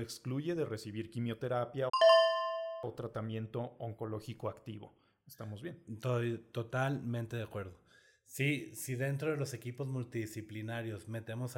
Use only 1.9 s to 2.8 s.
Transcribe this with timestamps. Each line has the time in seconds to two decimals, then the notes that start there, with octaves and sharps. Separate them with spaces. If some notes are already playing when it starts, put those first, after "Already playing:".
1.93 C6
2.01 E5
2.09 C6